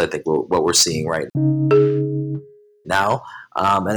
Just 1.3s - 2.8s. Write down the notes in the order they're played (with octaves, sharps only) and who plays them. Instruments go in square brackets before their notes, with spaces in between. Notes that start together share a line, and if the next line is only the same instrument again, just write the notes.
[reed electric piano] C#3 D#4
[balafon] G#4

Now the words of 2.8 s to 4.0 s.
now. Um, and